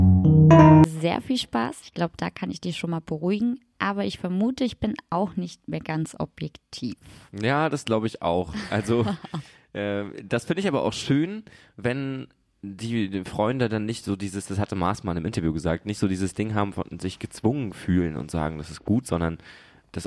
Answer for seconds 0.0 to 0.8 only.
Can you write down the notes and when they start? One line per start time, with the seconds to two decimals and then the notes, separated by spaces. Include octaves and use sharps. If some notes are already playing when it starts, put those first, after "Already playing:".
Already playing: F#2
0.25 D#3
0.51 E4
0.59 D#4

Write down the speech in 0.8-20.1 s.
sehr viel Spaß. Ich glaube, da kann ich dich schon mal beruhigen. Aber ich vermute, ich bin auch nicht mehr ganz objektiv. Ja, das glaube ich auch. Also äh, das finde ich aber auch schön, wenn die, die Freunde dann nicht so dieses, das hatte mal im Interview gesagt, nicht so dieses Ding haben von sich gezwungen fühlen und sagen, das ist gut, sondern das